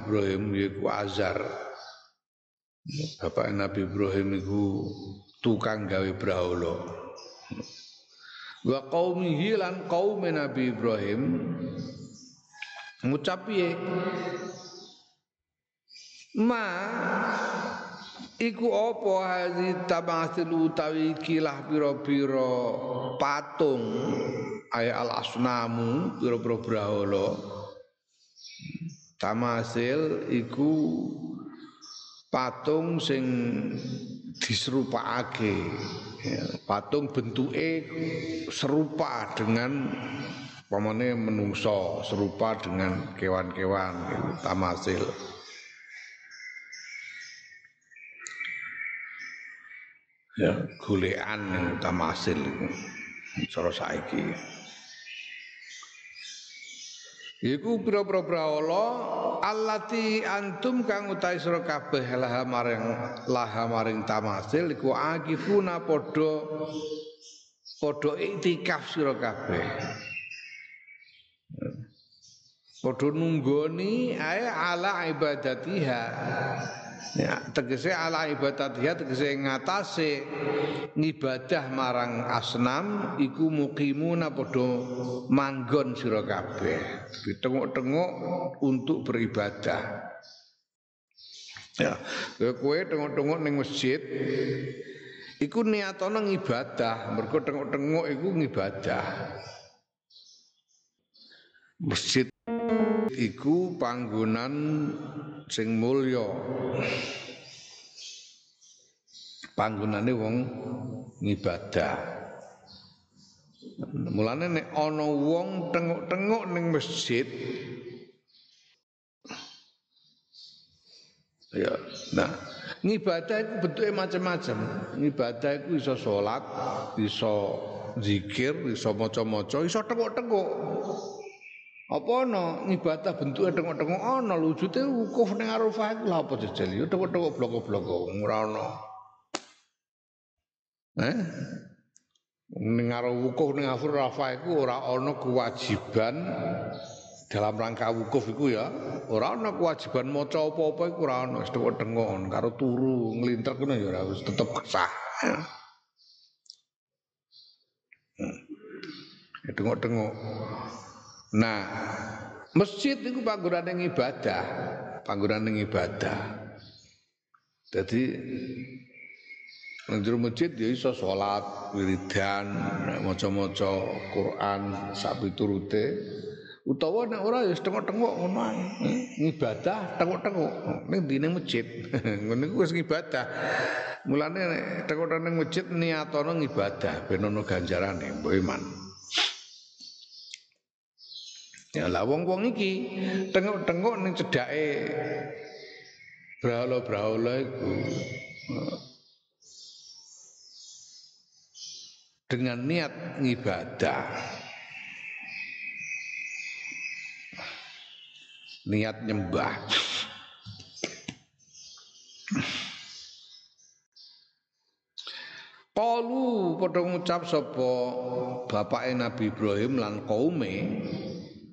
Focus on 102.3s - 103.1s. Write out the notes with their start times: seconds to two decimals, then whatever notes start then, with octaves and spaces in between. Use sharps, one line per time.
102.47 A#3
102.59 A#3
102.69 A3
102.79 G#3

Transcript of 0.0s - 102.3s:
Ibrahim yaiku Azar. Bapak Nabi Ibrahim itu tukang gawe brahala. Wa qaumihi lan kaum Nabi Ibrahim ngucap piye? Ma iku apa hazi tamasil utawi kilah pira-pira patung? Ay al asnamu pira-pira brahala. Tamasil iku patung sing diserupakake. Ya, patung bentuke serupa dengan pamane menungso serupa dengan kewan-kewan tamasil ya golekan yang tamasil cara saiki Iku pira-pira brahala allati antum kang utahe sira kabeh laha maring laha maring tamasil iku akifuna padha padha iktikaf sira kabeh. Padha nunggoni ae ala ibadatiha. Ya, tegese ala ibadatiha tegese ngatasé ngibadah marang asnam iku mukimuna padha manggon sira kabeh. Ditengok-tengok untuk beribadah. Ya kowe tengok-tengok ning masjid iku niatono ngibadah. Mergo tengok-tengok iku ngibadah Masjid